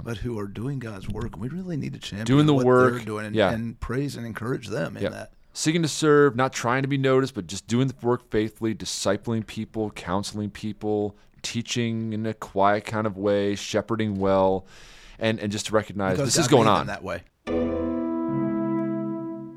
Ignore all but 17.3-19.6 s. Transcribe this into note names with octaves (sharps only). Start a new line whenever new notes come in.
E2 B3 E4 C5 D5
C#3 G#3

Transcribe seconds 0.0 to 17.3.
but who are doing God's work. We really need to champion doing the work, doing, and, yeah. and, praise and encourage them in that. Seeking to serve, not trying to be noticed, but just doing the work faithfully, discipling people, counseling people, teaching in a quiet kind of way, shepherding well and and just to recognize this is going on that way.